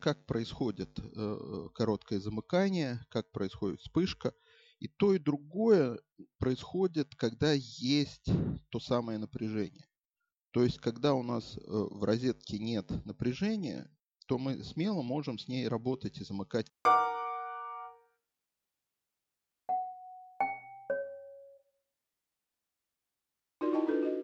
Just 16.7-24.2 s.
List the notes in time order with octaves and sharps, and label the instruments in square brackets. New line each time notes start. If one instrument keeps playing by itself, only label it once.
[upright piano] A#4 F#5 D6
[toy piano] F#5
G5
C#5
[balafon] D#4 F4 F#4 A#4 D5
D#4 E4 D#5 G5 A5
D4 F4 A4 B4
F#4 D#5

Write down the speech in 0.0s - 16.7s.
как происходит короткое замыкание, как происходит вспышка. И то, и другое происходит, когда есть то самое напряжение. То есть, когда у нас э, в розетке нет напряжения, то мы смело можем с ней работать и замыкать